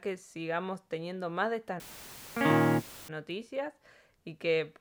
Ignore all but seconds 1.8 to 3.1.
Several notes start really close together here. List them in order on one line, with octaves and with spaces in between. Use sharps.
A#3 C#4 D#3 A#2